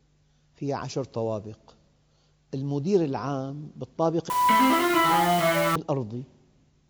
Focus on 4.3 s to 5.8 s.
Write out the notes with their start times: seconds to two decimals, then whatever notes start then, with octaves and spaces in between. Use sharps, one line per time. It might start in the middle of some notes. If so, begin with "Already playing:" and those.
Already playing: B5
4.50 A3
4.60 C4
4.70 E4
4.79 F4 C6
4.94 E4 B5
5.04 E3
5.09 F3 G#5
5.25 F5
5.39 E3 E5
5.54 D5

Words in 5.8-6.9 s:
الأرضي